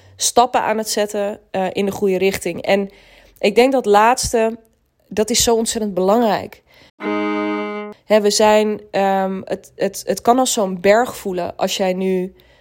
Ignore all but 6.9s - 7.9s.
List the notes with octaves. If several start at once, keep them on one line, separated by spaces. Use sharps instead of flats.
G#3 D#4